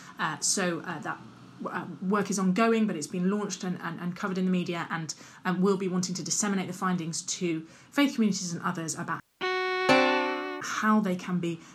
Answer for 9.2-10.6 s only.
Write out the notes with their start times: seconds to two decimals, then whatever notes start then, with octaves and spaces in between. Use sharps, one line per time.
9.41 F#4
9.89 C4 D4 D5 A5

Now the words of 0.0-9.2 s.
Uh, so uh, that uh, work is ongoing, but it's been launched and, and, and covered in the media, and, and we'll be wanting to disseminate the findings to faith communities and others about